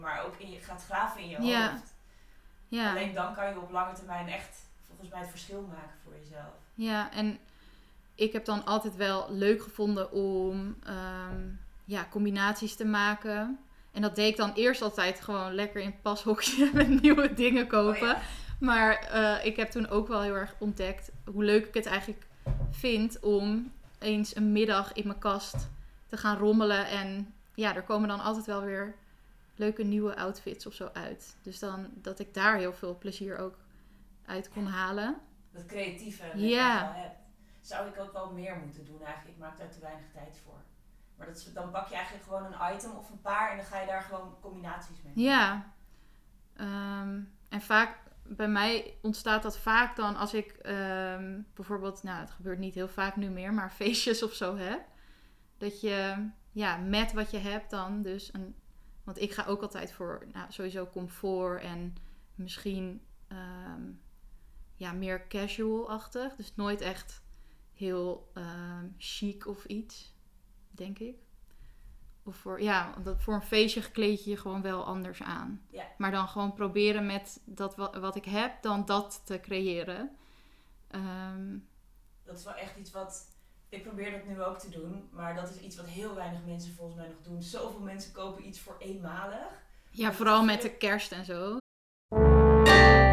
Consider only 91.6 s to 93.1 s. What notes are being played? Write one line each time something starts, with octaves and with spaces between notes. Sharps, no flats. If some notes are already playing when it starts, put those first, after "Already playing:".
C#2 E3 A3
C2 G4 D5 A#5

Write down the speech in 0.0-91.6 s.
Maar ook in je, gaat graven in je Ja. hoofd. Ja. Alleen dan kan je op lange termijn echt volgens mij het verschil maken voor jezelf. Ja, en ik heb dan altijd wel leuk gevonden om ehm, ja, combinaties te maken. En dat deed ik dan eerst altijd gewoon lekker in het pashokje met nieuwe dingen kopen. Oh ja. Maar eh, ik heb toen ook wel heel erg ontdekt hoe leuk ik het eigenlijk vind om eens een middag in mijn kast te gaan rommelen. En ja, er komen dan altijd wel weer leuke nieuwe outfits of zo uit. Dus dan dat ik daar heel veel plezier ook uit kon halen. Dat creatieve dat Ja. hebt. Zou ik ook wel meer moeten doen eigenlijk. Ik maak daar te weinig tijd voor. Maar dat is, dan pak je eigenlijk gewoon een item of een paar en dan ga je daar gewoon combinaties mee. Ja. Ehm, en vaak, bij mij ontstaat dat vaak dan als ik ehm, bijvoorbeeld, nou het gebeurt niet heel vaak nu meer, maar feestjes of zo heb. Dat je, ja, met wat je hebt dan dus een, want ik ga ook altijd voor, nou sowieso comfort en misschien, ehm, ja, meer casual-achtig. Dus nooit echt heel ehm, chic of iets, denk ik. Of voor, ja, dat voor een feestje kleed je je gewoon wel anders aan. Ja. Maar dan gewoon proberen met dat wat, wat ik heb, dan dat te creëren. Ehm, Dat is wel echt iets wat. Ik probeer dat nu ook te doen, maar dat is iets wat heel weinig mensen volgens mij nog doen. Zoveel mensen kopen iets voor eenmalig. ja, vooral met de kerst en zo.